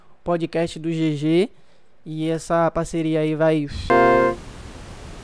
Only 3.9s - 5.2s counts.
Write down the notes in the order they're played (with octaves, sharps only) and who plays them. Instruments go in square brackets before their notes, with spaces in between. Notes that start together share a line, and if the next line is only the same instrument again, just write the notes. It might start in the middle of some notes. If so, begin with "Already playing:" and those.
Already playing: [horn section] C3 A#3 F4 C5